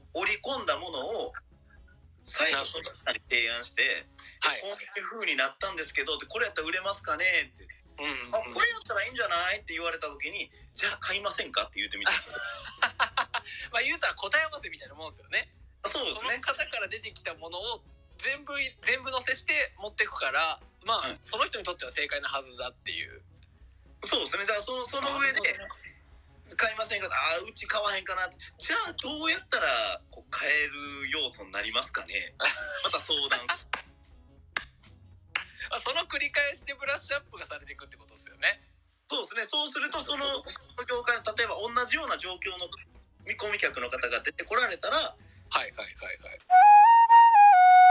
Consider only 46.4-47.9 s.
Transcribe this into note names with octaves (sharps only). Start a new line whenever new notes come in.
F#5
G#5
A#5
A#5
A#5
G#5
F#5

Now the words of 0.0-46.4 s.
織り込んだものを最後その方に提案してはい。こういう風になったんですけどでこれやったら売れますかね？って。言ってうんうん。あこれやったらいいんじゃない？って言われた時にじゃあ買いませんか？って言ってみたまあ言うたら答え合わせみたいなもんですよね。そうですね。方から出てきたものを全部全部載せして持っていくからまあ、うんその人にとっては正解なはずだっていう。そうですね。だからそのその上で買いませんか？あーうち買わへんかな。じゃあどうやったらこう買える要素になりますかね？また相談すまあ その繰り返しでブラッシュアップがされていくってことですよね。そうですね。そうするとその業界例えば同じような状況の見込み客の方が出てこられたらはいはいはいはい。